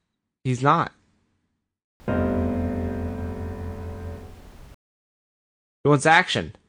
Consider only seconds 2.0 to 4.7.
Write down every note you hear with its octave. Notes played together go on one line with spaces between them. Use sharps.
F1 E2 G2 C5 D#5 F6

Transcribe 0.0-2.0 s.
He's not.